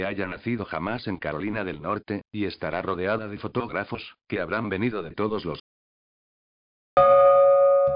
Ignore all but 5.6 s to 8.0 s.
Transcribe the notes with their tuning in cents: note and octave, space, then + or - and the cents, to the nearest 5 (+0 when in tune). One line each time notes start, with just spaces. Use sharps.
C#5 +0 F#5 -40 D#6 -15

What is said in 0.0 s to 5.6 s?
haya nacido jamás en Carolina del Norte, y estará rodeada de fotógrafos, que habrán venido de todos los